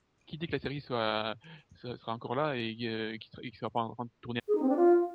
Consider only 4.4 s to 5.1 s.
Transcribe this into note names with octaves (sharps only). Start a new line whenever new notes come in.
G#4
D#4
C4
D4
F4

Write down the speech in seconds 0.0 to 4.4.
qui dit que la série soit, soit- sera encore là et euh, qu'il sera, qu'il sera pas en train de tourner